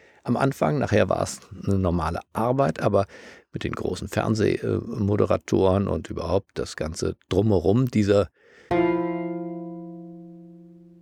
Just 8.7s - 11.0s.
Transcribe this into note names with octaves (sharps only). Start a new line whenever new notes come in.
F3 E4 F5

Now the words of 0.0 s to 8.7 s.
am Anfang. Nachher war es eine normale Arbeit, aber mit den großen Fernsehmoderatoren und überhaupt das ganze Drumherum dieser